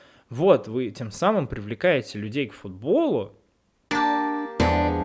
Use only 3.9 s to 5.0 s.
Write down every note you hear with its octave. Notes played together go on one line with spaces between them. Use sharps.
A#3 D4 G4 A5
E2 F3 G#3 B3 D4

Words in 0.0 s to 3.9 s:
Вот, вы тем самым привлекаете людей к футболу,